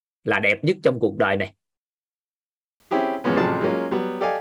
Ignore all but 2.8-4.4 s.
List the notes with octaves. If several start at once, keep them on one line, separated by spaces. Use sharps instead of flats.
C4 C#4 E4 G4 G#4
E2 G#2 F3 B3 C#4
A1 C3 F3 F#3 G#4 A5
F#3 G#3 A#3 C#4 F4
F#3 G3 B3
G4 A4 D5 D#5 F5 G#5